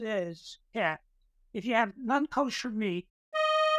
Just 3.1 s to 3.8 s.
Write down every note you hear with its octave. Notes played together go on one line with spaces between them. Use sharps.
D#5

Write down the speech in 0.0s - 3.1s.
is, yeah, if you have non-kosher meat,